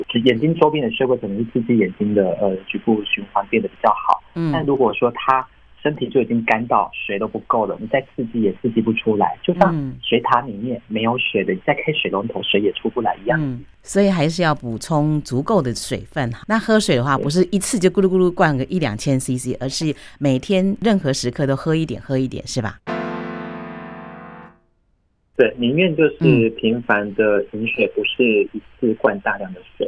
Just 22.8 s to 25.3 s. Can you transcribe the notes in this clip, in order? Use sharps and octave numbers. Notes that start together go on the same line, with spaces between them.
D#2 F3 A3 B3 F4 E5